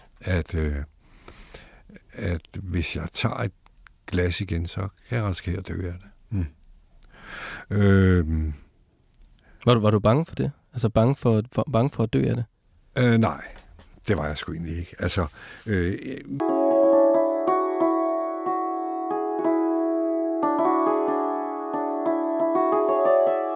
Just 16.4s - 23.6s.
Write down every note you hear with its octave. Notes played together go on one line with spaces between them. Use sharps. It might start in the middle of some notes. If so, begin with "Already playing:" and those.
Already playing: E4 F#4 G#4
C#4
C#4
E4
D4
E4
F#4
E4
F#4
G#4
F#4
E4
D4
E4
F#4
G#4
D4
D4
E4
E4
F#4
G#4
C#5
D5
E5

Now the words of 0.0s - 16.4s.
At, øh, at hvis jeg tager et glas igen, så kan jeg risikere at dø af det. Mm. Øh, var, du, var du bange for det? Altså bange for, for, bange for at dø af det? Øh, nej, det var jeg sgu egentlig ikke. Altså, øh,